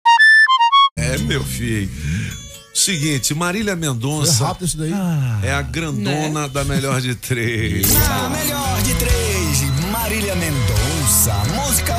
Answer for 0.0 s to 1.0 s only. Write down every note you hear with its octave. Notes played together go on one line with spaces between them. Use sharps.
A#5
A6
C6
A#5
C#6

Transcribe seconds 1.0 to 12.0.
É, meu filho. Seguinte, Marília Mendonça. É rápido isso daí. Ah. É a grandona né? da melhor de três. A melhor de três, Marília Mendonça.